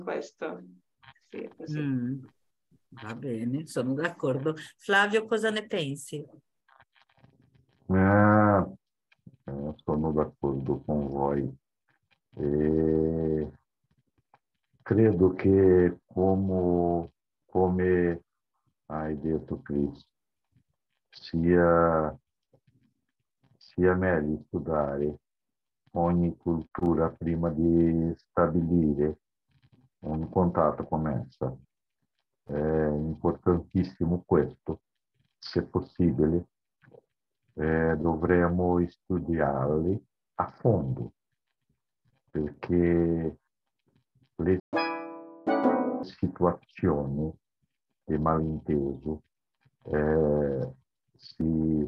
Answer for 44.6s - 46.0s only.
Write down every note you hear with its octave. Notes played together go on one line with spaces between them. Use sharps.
D4 E4 B4 D5 G#5
A3 C#4 D#4 E4 G4 F#5
A3 B3 C4 D#4 F#4 B4